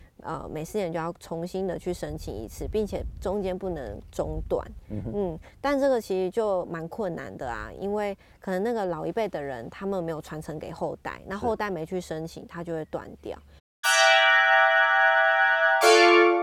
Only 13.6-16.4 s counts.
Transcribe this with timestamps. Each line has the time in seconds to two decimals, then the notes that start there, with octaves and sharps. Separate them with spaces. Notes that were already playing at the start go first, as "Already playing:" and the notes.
13.83 E5 G5 A#5 D6 F#6 G#6
15.81 F4 A4 D5 F5 C#6 D6